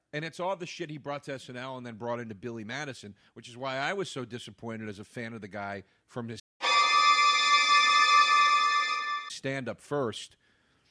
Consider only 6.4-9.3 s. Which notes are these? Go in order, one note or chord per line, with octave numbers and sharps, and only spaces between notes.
D6 D#6 A6 C7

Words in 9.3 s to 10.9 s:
stand up first